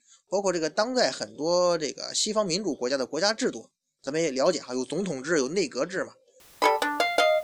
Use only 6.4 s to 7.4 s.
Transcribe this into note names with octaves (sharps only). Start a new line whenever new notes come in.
G3 A4 B5
D4
F5
D#5 F5